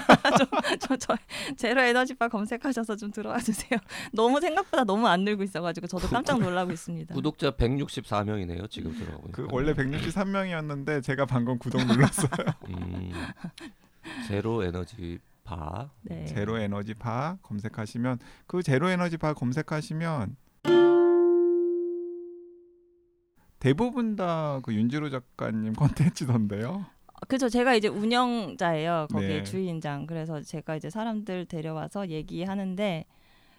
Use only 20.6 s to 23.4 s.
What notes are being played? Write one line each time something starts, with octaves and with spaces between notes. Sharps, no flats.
D4 F4